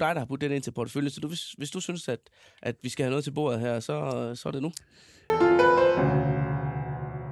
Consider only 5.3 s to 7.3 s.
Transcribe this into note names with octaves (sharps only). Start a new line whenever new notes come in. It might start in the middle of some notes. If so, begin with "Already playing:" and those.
Already playing: E2 A4
F4
B4
C5
E1 D2 C#3